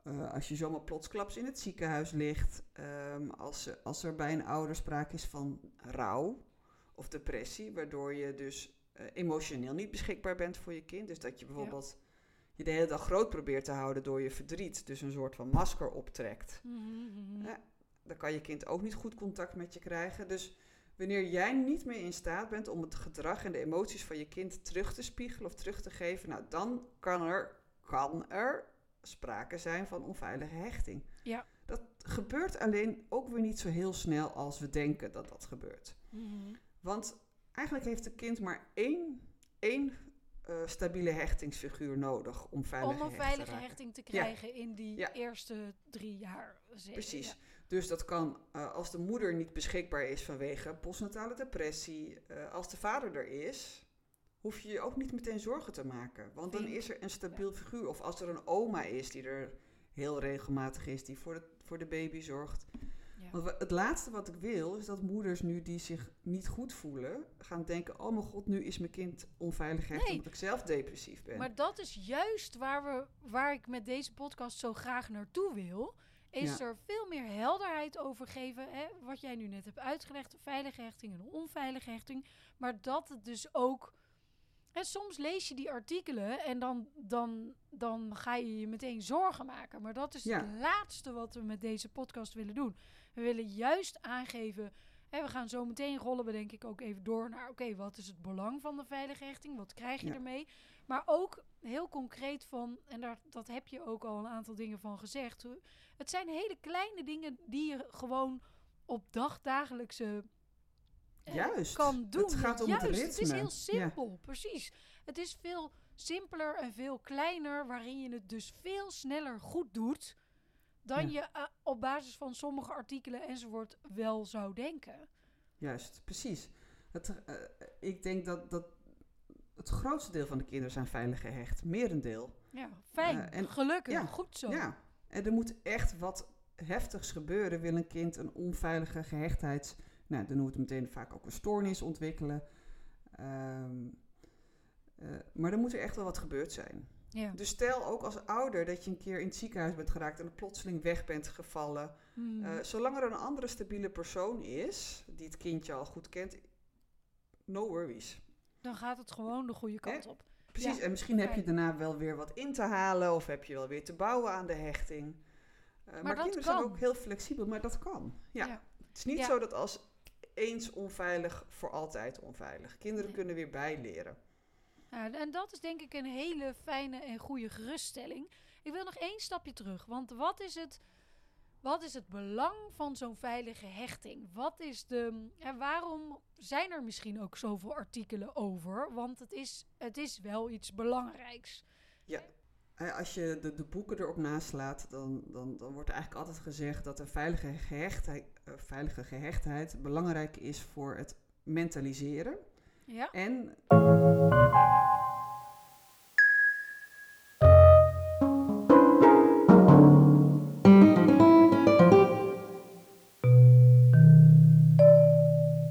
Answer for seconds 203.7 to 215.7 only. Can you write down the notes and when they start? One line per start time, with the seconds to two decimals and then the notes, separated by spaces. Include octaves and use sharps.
203.71 A2 E3 G#4 C#5 F5
204.31 C#2 B2 D5 C6 F#6
204.53 G5 G#5 C6
206.18 G#6
207.42 F2 C3 D#5
208.21 C#4
208.49 G#3
208.69 C#4 D4 E4 B4 C5
209.01 C#4 E4 G#4 A#4
209.49 F#3 G#3 A#3 D#4
209.68 D3 C4 D4 C#5
210.65 G3
210.81 D#4
210.96 F3
211.08 C#4
211.20 E4
211.52 C#4
211.67 D5
211.79 F3
211.92 G4
213.24 B2
213.94 D#3
214.79 D5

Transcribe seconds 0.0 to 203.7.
eh, als je zomaar plotsklaps in het ziekenhuis ligt, ehm, als, als er bij een ouder sprake is van rouw of depressie, waardoor je dus eh, emotioneel niet beschikbaar bent voor je kind. Dus dat je bijvoorbeeld je de hele dag groot probeert te houden door je verdriet, dus een soort van masker optrekt. Mhm. Ja, dan kan je kind ook niet goed contact met je krijgen. Dus wanneer jij niet meer in staat bent om het gedrag en de emoties van je kind terug te spiegelen of terug te geven, nou dan kan er, kan er sprake zijn van onveilige hechting. Ja. Dat gebeurt alleen ook weer niet zo heel snel als we denken dat dat gebeurt. Mhm. Want eigenlijk heeft een kind maar één, één eh, stabiele hechtingsfiguur nodig om veilig Om een te veilige hechting te krijgen in die Ja. eerste drie jaar. zeker. Precies. Ja. Dus dat kan eh, als de moeder niet beschikbaar is vanwege postnatale depressie, eh, als de vader er is, hoef je je ook niet meteen zorgen te maken. Want dan is er een stabiel figuur. Of als er een oma is die er heel regelmatig is, die voor de, voor de baby zorgt. Ja. Want wa- het laatste wat ik wil, is dat moeders nu die zich niet goed voelen, gaan denken: oh mijn god, nu is mijn kind onveilig gehecht Nee. omdat ik zelf depressief ben. Maar dat is juist waar, we, waar ik met deze podcast zo graag naartoe wil. Is Ja. er veel meer helderheid over geven. Hè, wat jij nu net hebt uitgelegd. Veilige hechting en onveilige hechting. Maar dat het dus ook... Hè, soms lees je die artikelen en dan, dan, dan ga je je meteen zorgen maken. Maar dat is Ja. het laatste wat we met deze podcast willen doen. We willen juist aangeven... Hè, we gaan zo meteen rollen we denk ik ook even door naar... Oké, wat is het belang van de veilige hechting? Wat krijg je Ja. ermee? Maar ook heel concreet van, en daar, dat heb je ook al een aantal dingen van gezegd. Het zijn hele kleine dingen die je gewoon op dagdagelijkse Juist. kan doen. Het gaat om Juist, het het is ritme. heel simpel, precies. Het is veel simpeler en veel kleiner, waarin je het dus veel sneller goed doet dan Ja. je eh, op basis van sommige artikelen enzovoort wel zou denken. Juist, precies. Het, eh, ik denk dat, dat het grootste deel van de kinderen zijn veilig gehecht. Merendeel. Ja, fijn, Eh, en- gelukkig, ja, goed zo. Ja, en er moet echt wat heftigs gebeuren. Wil een kind een onveilige gehechtheid... Nou, dan we het meteen vaak ook een stoornis ontwikkelen. Ehm, eh, maar er moet er echt wel wat gebeurd zijn. Ja. Dus stel ook als ouder dat je een keer in het ziekenhuis bent geraakt... en plotseling weg bent gevallen. Hmm. Eh, zolang er een andere stabiele persoon is... die het kindje al goed kent... no worries. dan gaat het gewoon de goede kant Hè? op. Precies, Ja, en misschien heb je daarna wel weer wat in te halen of heb je wel weer te bouwen aan de hechting. Eh, maar kinderen kan. zijn ook heel flexibel, maar dat kan. Ja. Ja. Het is niet zo dat als eens onveilig, voor altijd onveilig. Kinderen Nee. kunnen weer bijleren. Ja, en dat is denk ik een hele fijne en goede geruststelling. Ik wil nog één stapje terug. Want wat is het, wat is het belang van zo'n veilige hechting? Wat is de, en waarom zijn er misschien ook zoveel artikelen over? Want het is, het is wel iets belangrijks. Eh, Als je de, de boeken erop naslaat, dan, dan, dan wordt eigenlijk altijd gezegd dat een veilige gehechtheid, eh, veilige gehechtheid belangrijk is voor het mentaliseren. Ja, En,